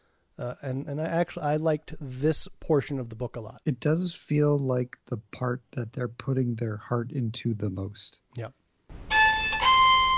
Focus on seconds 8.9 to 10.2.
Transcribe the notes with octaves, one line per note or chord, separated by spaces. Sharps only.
A5
C6